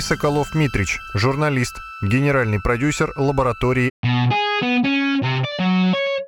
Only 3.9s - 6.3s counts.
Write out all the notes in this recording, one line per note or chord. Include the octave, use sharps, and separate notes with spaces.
B2
G#4
B3
C#4
C3
D5
F#3
C#5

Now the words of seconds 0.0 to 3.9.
Соколов-Митрич, журналист, генеральный продюсер лаборатории